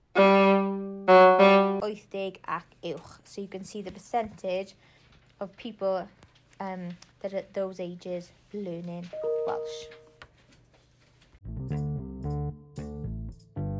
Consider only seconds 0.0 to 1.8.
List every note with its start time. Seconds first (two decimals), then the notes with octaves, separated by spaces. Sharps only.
0.16 G3
1.08 F#3
1.39 G3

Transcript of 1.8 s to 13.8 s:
oithdeg ac uwch. So you can see the percentage of people um, that at those ages learning Welsh.